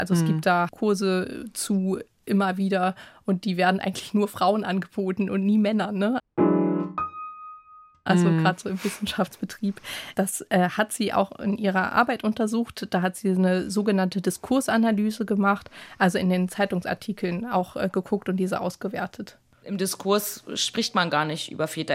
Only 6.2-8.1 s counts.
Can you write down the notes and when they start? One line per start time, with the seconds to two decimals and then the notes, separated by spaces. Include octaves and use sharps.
6.38 E3 F#3 G#3 D4
6.98 D#6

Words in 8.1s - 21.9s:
Also mhm. gerade so im Wissenschaftsbetrieb. Das äh, hat sie auch in ihrer Arbeit untersucht. Da hat sie eine sogenannte Diskursanalyse gemacht, also in den Zeitungsartikeln auch äh, geguckt und diese ausgewertet im Diskurs spricht man gar nicht über Väter.